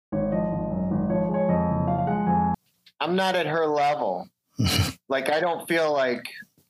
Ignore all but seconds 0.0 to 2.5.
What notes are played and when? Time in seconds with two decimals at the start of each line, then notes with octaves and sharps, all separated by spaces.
0.12 G#1 C#5
0.32 F3 D#5
0.51 G#1
0.70 F#2
0.91 G#1
1.10 F3 C#5
1.29 G#3
1.34 C#5
1.49 F2 D#5
1.68 F#1
1.88 F3 F5
1.98 F5
2.07 G#3 F#5
2.26 F2 G#5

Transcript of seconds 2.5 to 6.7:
I'm not at her level. like I don't feel like